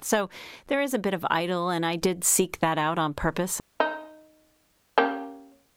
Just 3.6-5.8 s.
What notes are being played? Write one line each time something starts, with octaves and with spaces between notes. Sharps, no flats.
D#4
A#3 C#4 G4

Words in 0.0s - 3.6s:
So there is a bit of idyll, and I did seek that out on purpose.